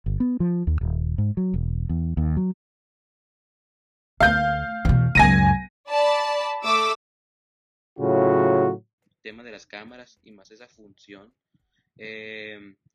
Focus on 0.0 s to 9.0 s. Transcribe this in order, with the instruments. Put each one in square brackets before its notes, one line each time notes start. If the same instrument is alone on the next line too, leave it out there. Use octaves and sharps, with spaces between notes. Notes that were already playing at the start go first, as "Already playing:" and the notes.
[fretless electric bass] G1
B3
F3
D#2
D#1
G#2
F#3
E1
E2
D#2
F#3
[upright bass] D2 [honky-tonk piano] F5 G6
[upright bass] E2 B2
[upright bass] C#2 F#2 [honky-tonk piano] G#5 A#6 D#7
[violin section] D5 A5 B5
A3 D6 E6
[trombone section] A2 C#3 F#3 F4 F#4